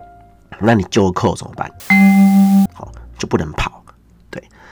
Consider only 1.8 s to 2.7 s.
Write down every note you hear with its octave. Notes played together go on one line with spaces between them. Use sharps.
G3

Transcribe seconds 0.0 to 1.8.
那你旧扣怎么办？